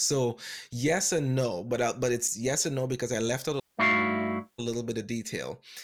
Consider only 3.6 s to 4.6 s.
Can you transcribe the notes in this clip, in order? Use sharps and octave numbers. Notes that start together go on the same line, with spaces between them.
G2 A3 D#4 E4 F#4 F5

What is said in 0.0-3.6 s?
So, yes and no, but uh, but it's yes and no because I left out a